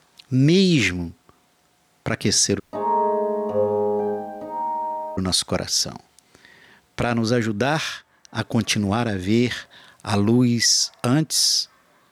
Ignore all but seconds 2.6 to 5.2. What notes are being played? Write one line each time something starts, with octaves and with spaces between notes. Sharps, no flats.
G#3 A3 D#4
G#2
G5
D#4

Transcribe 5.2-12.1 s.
o nosso coração, para nos ajudar a continuar a ver a luz antes,